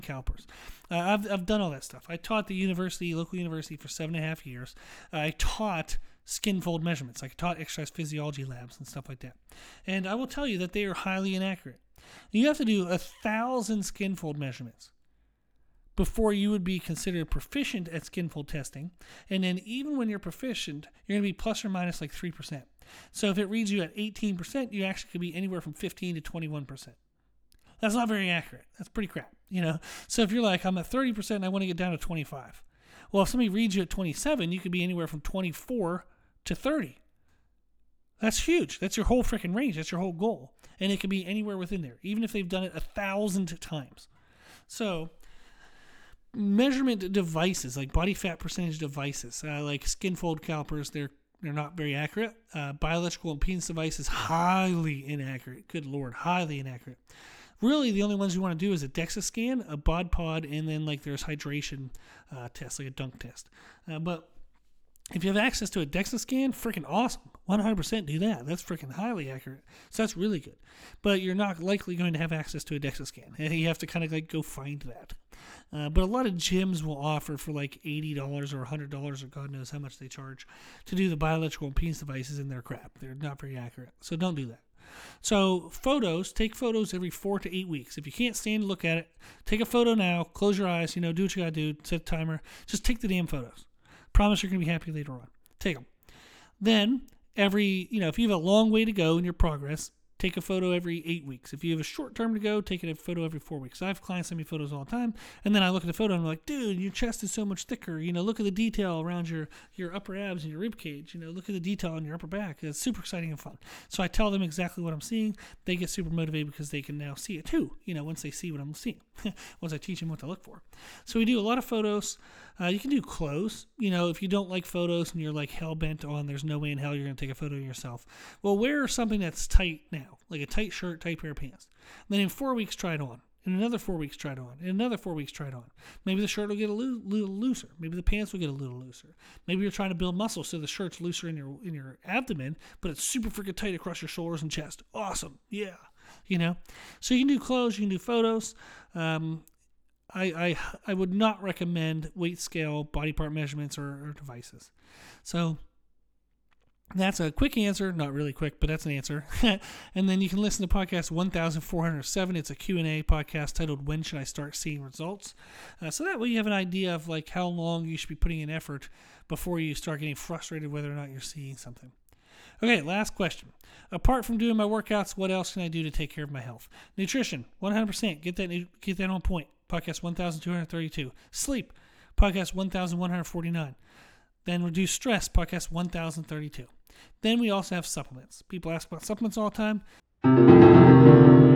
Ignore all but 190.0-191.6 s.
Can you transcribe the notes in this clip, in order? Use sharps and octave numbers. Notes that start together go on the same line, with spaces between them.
C3
A#2
F2 A2
F2 A2
A2 C3
C3 D#3
D#3
A#2 D3
C3 D#3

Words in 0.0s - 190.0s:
calipers. Uh, I've I've done all that stuff. I taught the university, local university, for seven and a half years. I taught skin fold measurements. I taught exercise physiology labs and stuff like that. And I will tell you that they are highly inaccurate. You have to do a thousand skin fold measurements before you would be considered proficient at skin fold testing. And then even when you're proficient, you're going to be plus or minus like 3%. So if it reads you at 18%, you actually could be anywhere from 15 to 21%. That's not very accurate. That's pretty crap, you know. So if you're like I'm at 30% and I want to get down to 25. Well, if somebody reads you at 27, you could be anywhere from 24 to 30. That's huge. That's your whole freaking range. That's your whole goal. And it can be anywhere within there, even if they've done it a thousand times. So, measurement devices, like body fat percentage devices, uh, like skin fold calipers, they're they're not very accurate. Uh, bioelectrical impedance devices, highly inaccurate. Good lord, highly inaccurate. Really, the only ones you want to do is a DEXA scan, a bod pod, and then like there's hydration uh, like a dunk test. Uh, but if you have access to a DEXA scan, freaking awesome. 100% do that. That's freaking highly accurate. So that's really good. But you're not likely going to have access to a DEXA scan. You have to kind of like go find that. Uh, but a lot of gyms will offer for like $80 or $100 or God knows how much they charge to do the bioelectrical impedance devices in their crap. They're not very accurate. So don't do that. So photos, take photos every four to eight weeks. If you can't stand to look at it, take a photo now, close your eyes, you know, do what you gotta do, set a timer, just take the damn photos. Promise you're going to be happy later on. Take them. Then, every, you know, if you have a long way to go in your progress, take a photo every eight weeks. If you have a short term to go, take a photo every four weeks. I have clients send me photos all the time, and then I look at the photo and I'm like, dude, your chest is so much thicker. You know, look at the detail around your your upper abs and your rib cage. You know, look at the detail on your upper back. It's super exciting and fun. So I tell them exactly what I'm seeing. They get super motivated because they can now see it too. You know, once they see what I'm seeing, once I teach them what to look for. So we do a lot of photos. Uh, you can do clothes. You know, if you don't like photos and you're like hell bent on, there's no way in hell you're going to take a photo of yourself. Well, wear something that's tight now, like a tight shirt, tight pair of pants. then in four weeks, try it on. In another four weeks, try it on. In another four weeks, try it on. Maybe the shirt will get a little looser. Maybe the pants will get a little looser. Maybe you're trying to build muscle, so the shirt's looser in your in your abdomen, but it's super freaking tight across your shoulders and chest. Awesome, yeah. You know, so you can do clothes, you can do photos. Um, I, I I would not recommend weight scale, body part measurements, or, or devices. So that's a quick answer, not really quick, but that's an answer. and then you can listen to podcast 1407. It's a Q&A podcast titled When Should I Start Seeing Results? Uh, so that way you have an idea of like how long you should be putting in effort before you start getting frustrated whether or not you're seeing something. Okay, last question. Apart from doing my workouts, what else can I do to take care of my health? Nutrition, 100%. Get that get that on point. Podcast 1232. Sleep, podcast 1149. Then reduce stress, podcast 1032. Then we also have supplements. People ask about supplements all the time.